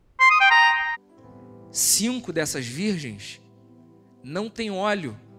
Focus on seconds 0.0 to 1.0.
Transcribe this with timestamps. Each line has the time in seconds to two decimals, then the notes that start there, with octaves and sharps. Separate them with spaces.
0.20 C6
0.30 D#6
0.41 G5
0.51 A#5